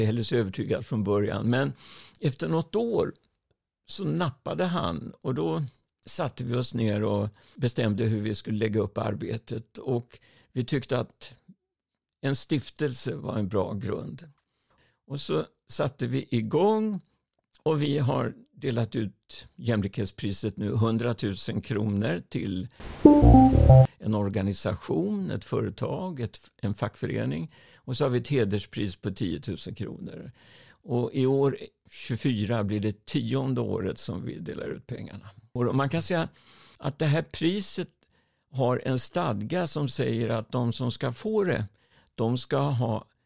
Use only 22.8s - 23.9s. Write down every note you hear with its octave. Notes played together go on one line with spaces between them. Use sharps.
D4
A#1
C4
D1
C3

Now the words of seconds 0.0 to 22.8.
heller så övertygad från början, men efter något år så nappade han och då satte vi oss ner och bestämde hur vi skulle lägga upp arbetet och vi tyckte att en stiftelse var en bra grund. Och så satte vi igång och vi har delat ut jämlikhetspriset nu 100 000 kronor till